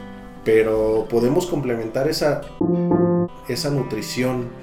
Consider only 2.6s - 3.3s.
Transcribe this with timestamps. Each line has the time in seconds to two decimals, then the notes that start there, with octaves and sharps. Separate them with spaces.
2.61 F3
2.91 F3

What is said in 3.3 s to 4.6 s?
esa nutrición